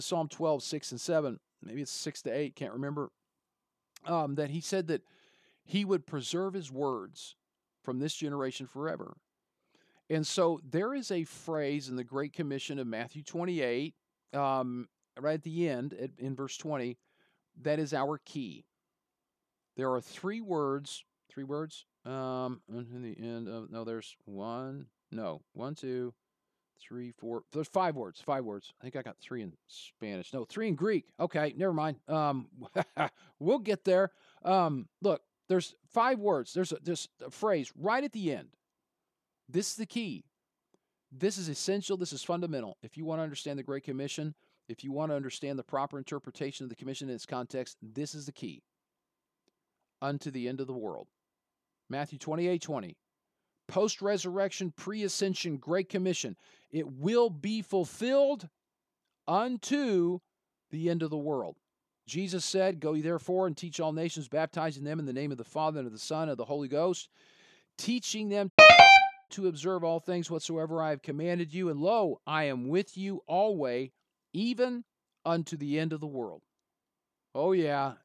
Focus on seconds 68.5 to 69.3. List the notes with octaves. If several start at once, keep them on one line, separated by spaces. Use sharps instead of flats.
D#5
F5
G5